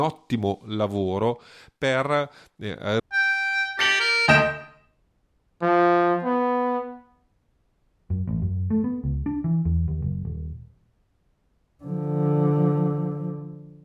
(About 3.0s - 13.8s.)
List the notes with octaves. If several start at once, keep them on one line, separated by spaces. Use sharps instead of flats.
G5
G4 A6 C#7 F#7
A#4
D2 D#5 G5 E7
F3
B3
F#2
A1
F#2
A3
B3
C#2
D4
E3
E2
D#2
F#1
D#1
D3 F3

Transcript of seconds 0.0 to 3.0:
ottimo lavoro per eh,